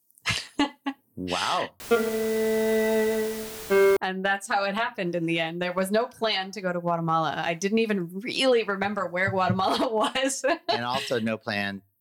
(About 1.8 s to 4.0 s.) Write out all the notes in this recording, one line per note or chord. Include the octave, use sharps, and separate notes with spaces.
A#3
A3
G3